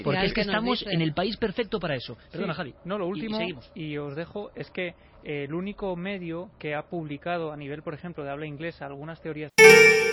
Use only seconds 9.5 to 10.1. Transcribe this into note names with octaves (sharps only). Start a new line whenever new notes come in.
A4
G4
A#4